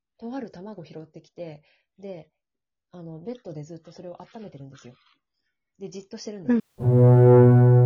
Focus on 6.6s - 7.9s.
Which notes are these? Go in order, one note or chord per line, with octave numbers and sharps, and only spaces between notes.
B2